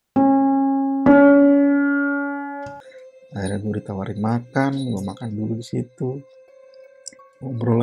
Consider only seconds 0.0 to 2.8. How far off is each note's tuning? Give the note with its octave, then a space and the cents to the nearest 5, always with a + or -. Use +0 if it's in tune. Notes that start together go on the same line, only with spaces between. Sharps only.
C#4 -30
C#4 +35